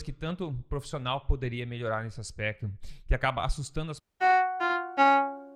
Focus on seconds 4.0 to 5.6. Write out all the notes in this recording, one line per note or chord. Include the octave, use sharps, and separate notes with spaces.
F#4
F4
C#4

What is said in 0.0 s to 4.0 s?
que tanto o profissional poderia melhorar nesse aspecto, que acaba assustando as